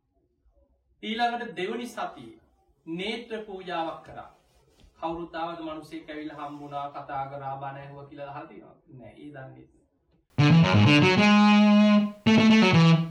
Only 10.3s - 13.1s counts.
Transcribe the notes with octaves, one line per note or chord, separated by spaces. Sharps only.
D3
E3
F#2
G#2
D3
F#3
G#3
A3
A3
A3
F#3
E3